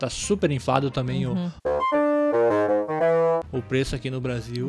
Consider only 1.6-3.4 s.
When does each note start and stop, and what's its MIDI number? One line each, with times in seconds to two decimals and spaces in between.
1.66 1.78 38
1.80 1.92 84
1.92 2.30 62
2.32 2.50 46
2.51 2.64 44
2.68 2.82 44
2.88 2.98 51
3.01 3.36 52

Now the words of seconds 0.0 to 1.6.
Tá super inflado também uhum.